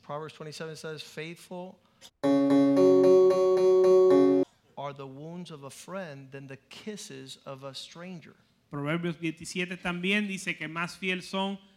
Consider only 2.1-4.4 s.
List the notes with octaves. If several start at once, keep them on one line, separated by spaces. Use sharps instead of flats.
C#3
C#3
F#3
F#3
F#3
F#3
F#3
C#3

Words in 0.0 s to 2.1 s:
Proverbs 27 says, Faithful